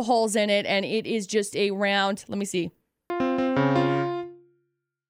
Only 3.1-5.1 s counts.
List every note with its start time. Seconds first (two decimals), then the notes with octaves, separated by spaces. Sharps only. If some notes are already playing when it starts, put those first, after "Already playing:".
Already playing: F4
3.20 C4
3.38 C4
3.56 C#3
3.76 F4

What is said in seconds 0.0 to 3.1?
holes in it and it is just a round. Let me see.